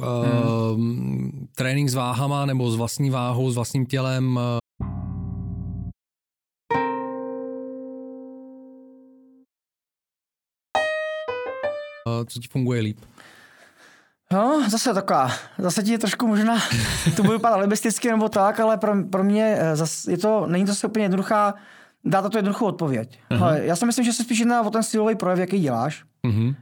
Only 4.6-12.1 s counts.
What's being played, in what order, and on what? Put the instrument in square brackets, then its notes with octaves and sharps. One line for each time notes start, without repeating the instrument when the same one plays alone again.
[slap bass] A#1 F#2 C3 G3
[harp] C4 A#4
[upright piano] D#5
B4
C5
D5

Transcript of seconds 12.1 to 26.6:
co ti funguje líp? No, zase taková, zase ti je trošku možná, to bude vypadat libisticky nebo tak, ale pro, pro mě zase je to, není to se úplně jednoduchá, dá to jednoduchou odpověď. Uh-huh. Ale já si myslím, že se spíš jedná o ten silový projev, jaký děláš, uh-huh.